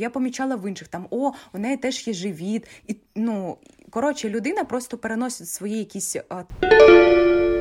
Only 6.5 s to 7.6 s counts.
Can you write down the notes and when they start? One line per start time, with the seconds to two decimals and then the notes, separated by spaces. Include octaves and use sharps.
6.63 F#4
6.71 A4
6.80 D5
6.88 F4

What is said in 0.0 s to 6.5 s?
Я помічала в інших там, о, у неї теж є живіт. І ну коротше, людина просто переносить свої якісь